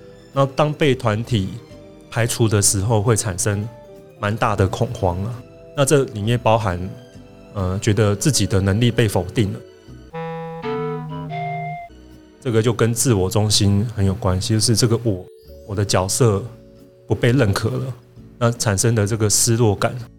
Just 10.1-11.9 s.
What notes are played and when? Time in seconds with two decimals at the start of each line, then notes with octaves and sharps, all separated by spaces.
10.14 E3
10.63 E2 C#3 B3 A4 A5
10.78 D#3
11.10 F2 B5
11.29 C3 F5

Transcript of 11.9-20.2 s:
这个就跟自我中心很有关系，就是这个我我的角色。不被认可了，那产生的这个失落感